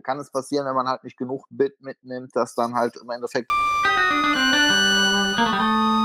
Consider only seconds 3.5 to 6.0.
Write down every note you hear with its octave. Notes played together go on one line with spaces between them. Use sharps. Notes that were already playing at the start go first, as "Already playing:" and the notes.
Already playing: D6
G4 D#6
F#4
D4
D4
C4 F#6
D4
G3
A#3 D#6
A3
G3
A3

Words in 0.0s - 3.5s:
kann es passieren, wenn man halt nicht genug Bit mitnimmt, dass dann halt im Endeffekt